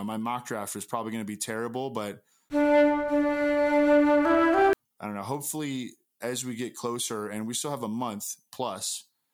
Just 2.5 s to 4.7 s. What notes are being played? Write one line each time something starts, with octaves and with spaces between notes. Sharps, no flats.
D4
D4
E4
G4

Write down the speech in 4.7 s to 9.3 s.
I don't know. Hopefully, as we get closer, and we still have a month plus